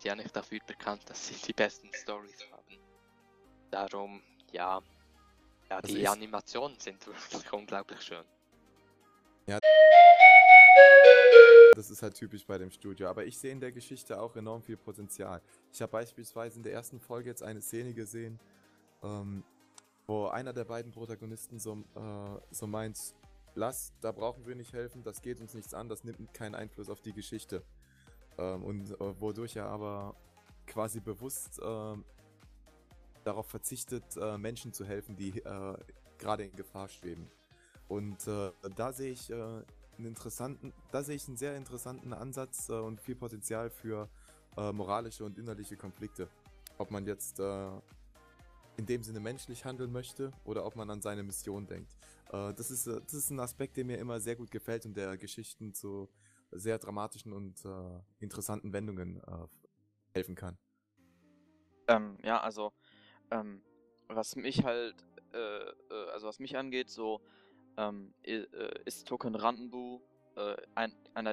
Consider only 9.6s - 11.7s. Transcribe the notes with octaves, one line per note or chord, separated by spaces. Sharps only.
D#5
F5
F#5
F#5
C#5
B4
A#4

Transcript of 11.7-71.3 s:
das ist halt typisch bei dem Studio. Aber ich sehe in der Geschichte auch enorm viel Potenzial. Ich habe beispielsweise in der ersten Folge jetzt eine Szene gesehen, ähm, wo einer der beiden Protagonisten so, äh, so meint, lass, da brauchen wir nicht helfen, das geht uns nichts an, das nimmt keinen Einfluss auf die Geschichte. Ähm, und äh, wodurch er aber quasi bewusst äh, darauf verzichtet, äh, Menschen zu helfen, die äh, gerade in Gefahr schweben. Und äh, da sehe ich einen interessanten, da sehe ich einen sehr interessanten Ansatz äh, und viel Potenzial für äh, moralische und innerliche Konflikte. Ob man jetzt äh, in dem Sinne menschlich handeln möchte oder ob man an seine Mission denkt. Äh, das, ist, äh, das ist ein Aspekt, der mir immer sehr gut gefällt und der Geschichten zu sehr dramatischen und äh, interessanten Wendungen helfen kann. Ähm, ja, also ähm, was mich halt, also was mich angeht, so ähm, äh, ist Token Randenbu äh, ein, einer